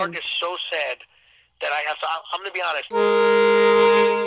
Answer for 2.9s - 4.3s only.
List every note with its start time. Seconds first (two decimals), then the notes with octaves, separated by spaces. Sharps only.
2.93 G#3 A#4